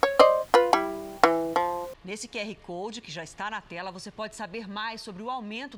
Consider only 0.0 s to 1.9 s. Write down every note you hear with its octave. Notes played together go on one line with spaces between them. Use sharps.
C#5
C5 D5 D#5
F4 B4
G3 E4
E3
F3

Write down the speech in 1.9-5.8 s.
Nesse QR Code que já está na tela, você pode saber mais sobre o aumento